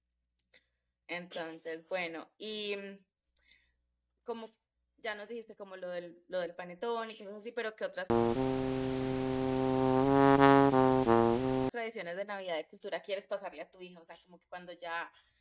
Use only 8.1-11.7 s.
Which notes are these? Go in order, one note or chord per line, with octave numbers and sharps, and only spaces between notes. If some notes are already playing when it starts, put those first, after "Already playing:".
Already playing: A#2
C3
C#3
C#3
C3
A#2
C3